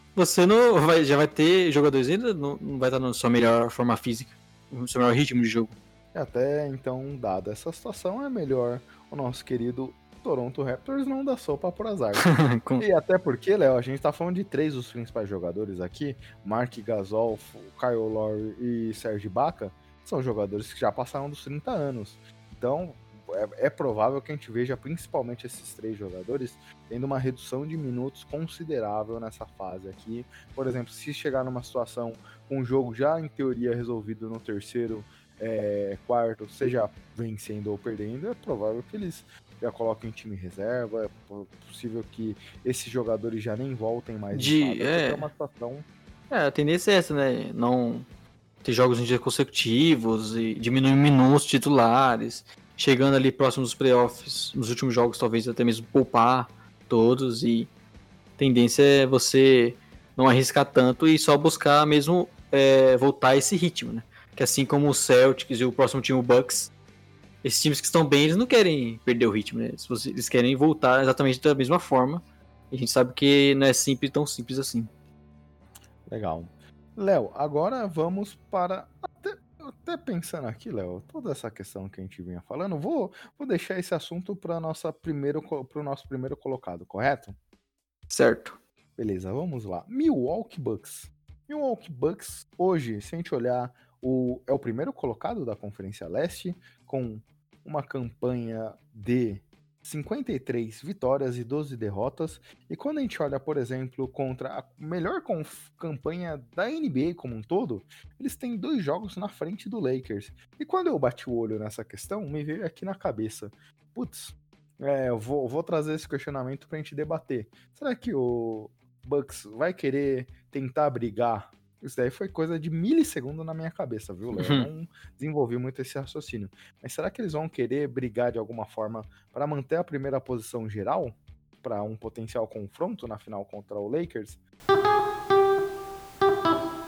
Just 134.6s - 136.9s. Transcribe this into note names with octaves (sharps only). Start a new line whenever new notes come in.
G4
G#4
G4
G4
E4